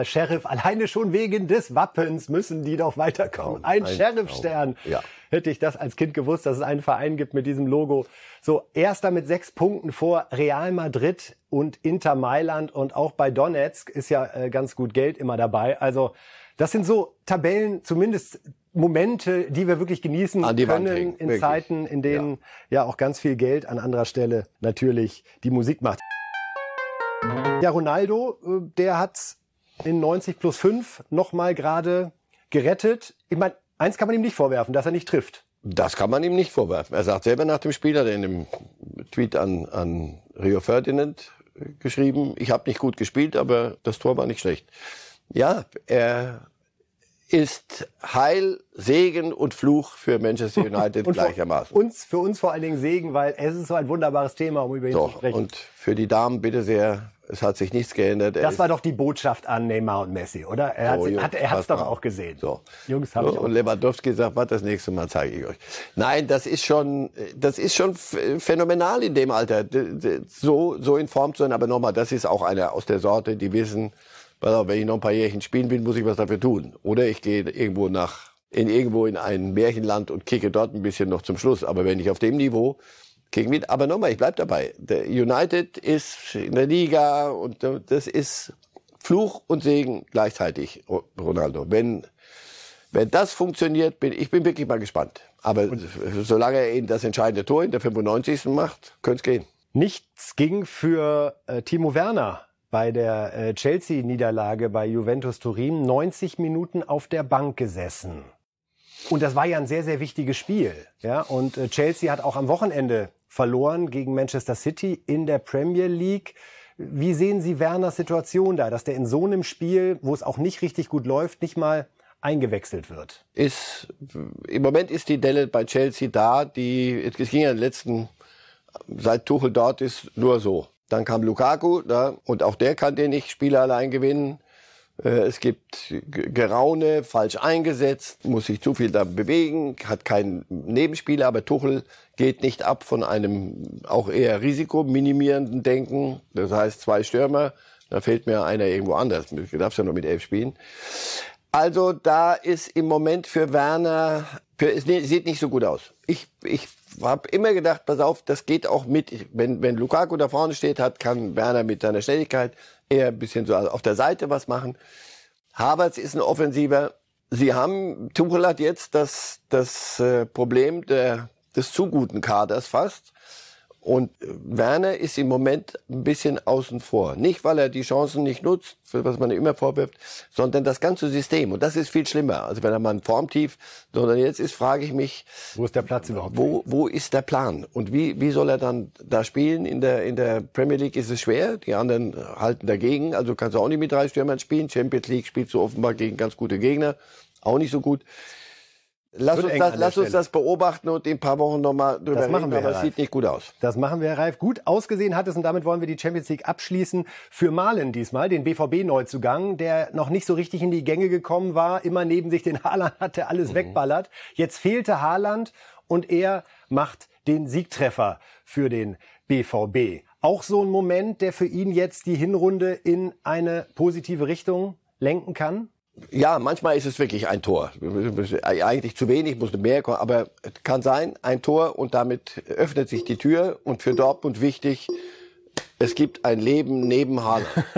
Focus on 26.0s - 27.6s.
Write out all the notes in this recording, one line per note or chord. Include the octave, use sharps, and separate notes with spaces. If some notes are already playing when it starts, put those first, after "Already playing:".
Already playing: G5 A5
G#5
G5
C#5
C5
A#4
A#2 A4
B2
C3
C#3 A#4